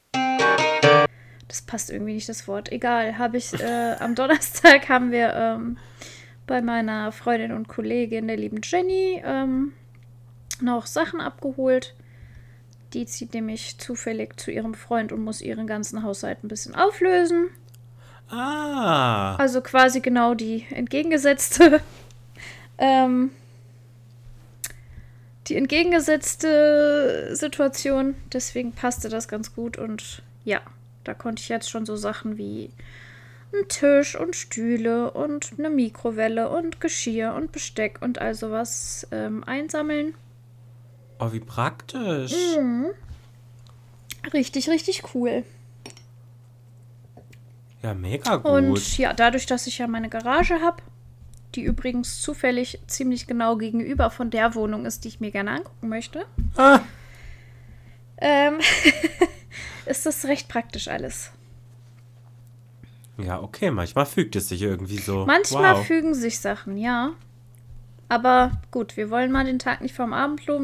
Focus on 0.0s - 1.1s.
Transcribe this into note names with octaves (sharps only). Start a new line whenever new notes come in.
C4
D#3 G3 C#4 F#4
D#4 E4 A#4
D3 D#3 D5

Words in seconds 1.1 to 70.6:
Das passt irgendwie nicht, das Wort. Egal, habe ich äh, am Donnerstag haben wir ähm, bei meiner Freundin und Kollegin, der lieben Jenny, ähm, noch Sachen abgeholt. Die zieht nämlich zufällig zu ihrem Freund und muss ihren ganzen Haushalt ein bisschen auflösen. Ah. Also quasi genau die entgegengesetzte. ähm, die entgegengesetzte Situation. Deswegen passte das ganz gut und ja, da konnte ich jetzt schon so Sachen wie einen Tisch und Stühle und eine Mikrowelle und Geschirr und Besteck und all sowas ähm, einsammeln. Oh, wie praktisch. Mhm. Richtig, richtig cool. Ja, mega gut. Und ja, dadurch, dass ich ja meine Garage habe, die übrigens zufällig ziemlich genau gegenüber von der Wohnung ist, die ich mir gerne angucken möchte, ah. ähm, ist das recht praktisch alles. Ja, okay, manchmal fügt es sich irgendwie so. Manchmal wow. fügen sich Sachen, ja. Aber gut, wir wollen mal den Tag nicht vom Abend loben.